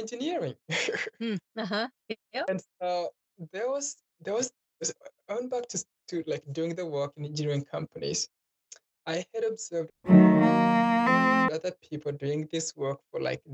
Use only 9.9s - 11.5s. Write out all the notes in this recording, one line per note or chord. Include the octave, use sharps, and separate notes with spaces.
D#3 F#3 A3
A#3
F3 A3 C4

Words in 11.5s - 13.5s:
other people doing this work for like